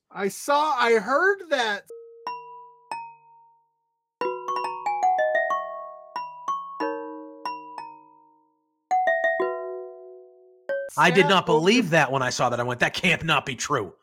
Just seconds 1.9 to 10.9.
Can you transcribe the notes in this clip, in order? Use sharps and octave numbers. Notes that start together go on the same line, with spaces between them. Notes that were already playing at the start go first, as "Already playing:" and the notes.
Already playing: A#4
B5
A#5
F#4 B4 B5
C#6
B5
A#5
G#5
F#5
D#5
E5
C#6
B5
C#6
D#4 A#4 C#5 B5
B5
A#5
F#5
E5
E5
F#4 B4
C#5